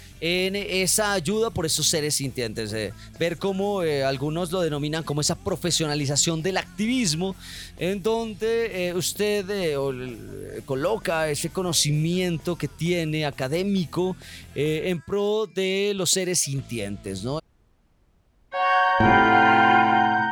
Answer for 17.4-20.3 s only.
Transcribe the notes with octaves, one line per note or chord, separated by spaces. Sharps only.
C#5 F#5 A#5 G6
A2 C3 F4 G5 B5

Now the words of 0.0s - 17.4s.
en esa ayuda por esos seres sintientes. Eh, ver cómo eh, algunos lo denominan como esa profesionalización del activismo, en donde eh, usted coloca ese conocimiento que tiene académico en pro de los seres sintientes, ¿no?